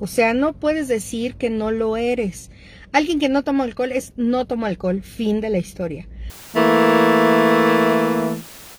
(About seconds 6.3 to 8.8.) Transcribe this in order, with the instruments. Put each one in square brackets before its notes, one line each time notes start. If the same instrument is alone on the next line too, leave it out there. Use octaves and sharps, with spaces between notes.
[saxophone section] E3 A3 A#3